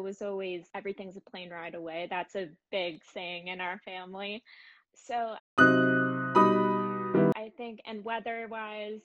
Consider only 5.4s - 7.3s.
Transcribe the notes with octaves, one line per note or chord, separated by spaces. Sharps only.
C3 F#3 C4 D#4 D#6 F#6
B2 G3 D#4 B5 D#6
D#3 G3 B3 E4